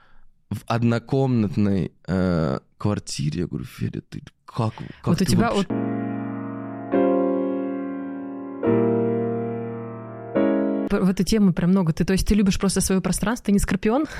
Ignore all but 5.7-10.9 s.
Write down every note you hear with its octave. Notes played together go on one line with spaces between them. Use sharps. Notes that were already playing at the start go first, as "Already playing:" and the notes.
Already playing: A#2 G#3 C#4 E4 A#4
G3 C#4 F4 C5
A#2 G3 A#3 E4 A#4
G#3 C#4 E4 A#4 C#5